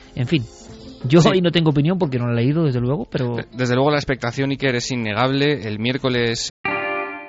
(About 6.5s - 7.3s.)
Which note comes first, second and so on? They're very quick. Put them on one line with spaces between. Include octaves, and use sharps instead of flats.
G4 D4 F4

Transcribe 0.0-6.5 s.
en fin, yo Sí. ahí no tengo opinión porque no la he leído, desde luego, pero... Desde luego la expectación, Iker, es innegable. El miércoles,